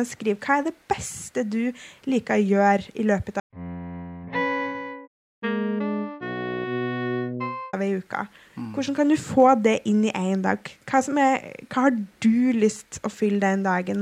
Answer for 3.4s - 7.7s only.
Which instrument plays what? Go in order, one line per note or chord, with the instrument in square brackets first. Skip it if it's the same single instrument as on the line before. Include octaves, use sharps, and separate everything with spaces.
[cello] F2
C#4 B4
[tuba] G#3 [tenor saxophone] A#3
[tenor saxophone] D4
[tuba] B1 [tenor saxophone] F#4
[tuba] B2
[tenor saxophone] C5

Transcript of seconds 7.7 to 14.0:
av ei uke. Hvordan kan du få det inn i én dag? Hva, som er, hva har du lyst å fylle den dagen